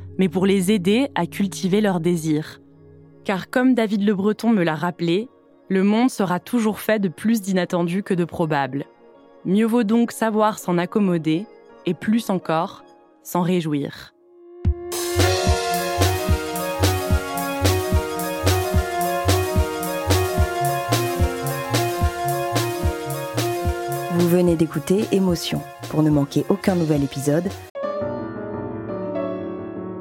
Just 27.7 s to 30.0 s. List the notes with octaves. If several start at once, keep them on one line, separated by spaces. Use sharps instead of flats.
C#5
G#3 D5
B1
A2
G#3
B1
A2
F#3 D5
D4
C#5 E5
F#3
A2
A2
F#3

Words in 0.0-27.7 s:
mais pour les aider à cultiver leurs désirs. Car comme David Le Breton me l'a rappelé, le monde sera toujours fait de plus d'inattendus que de probables. Mieux vaut donc savoir s'en accommoder, et plus encore, s'en réjouir. Venez d'écouter Émotion. Pour ne manquer aucun nouvel épisode,